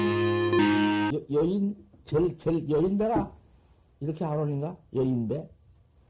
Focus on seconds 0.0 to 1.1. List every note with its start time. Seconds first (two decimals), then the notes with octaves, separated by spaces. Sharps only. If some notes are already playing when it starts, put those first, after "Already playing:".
Already playing: G#2 F4
0.52 F4
0.59 G#2 D#4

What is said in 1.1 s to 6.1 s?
여, 인 절, 절, 여인배가 이렇게 안 오는가? 여인배?